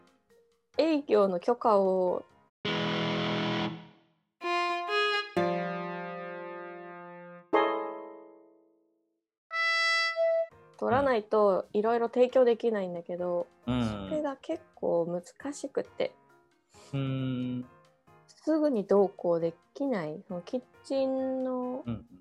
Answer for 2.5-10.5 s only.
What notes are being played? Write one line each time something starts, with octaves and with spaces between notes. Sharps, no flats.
E3 G#3
F4
G#4
F3 G3 F4 D5
E4 G#4 A4 C#5 D#5 C6
E5
E5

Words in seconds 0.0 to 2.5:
営業の許可を